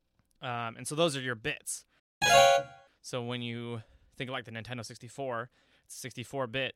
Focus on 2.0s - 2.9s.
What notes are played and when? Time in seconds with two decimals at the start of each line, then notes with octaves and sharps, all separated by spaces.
2.22 G#5
2.26 B4
2.30 F5
2.33 C#5
2.37 G5